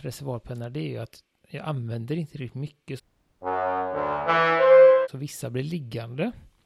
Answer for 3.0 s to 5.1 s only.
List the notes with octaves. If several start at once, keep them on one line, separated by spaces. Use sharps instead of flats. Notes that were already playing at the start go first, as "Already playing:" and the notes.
F#2
D2
E3
C5